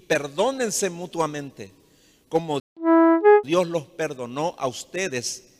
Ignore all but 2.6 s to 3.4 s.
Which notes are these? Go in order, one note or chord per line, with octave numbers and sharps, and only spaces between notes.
E4
G#4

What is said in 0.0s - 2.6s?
perdónense mutuamente como